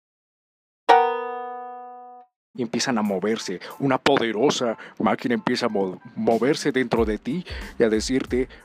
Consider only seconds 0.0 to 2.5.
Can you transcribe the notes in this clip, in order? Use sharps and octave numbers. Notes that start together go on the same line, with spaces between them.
B3 A#4 F#5 G5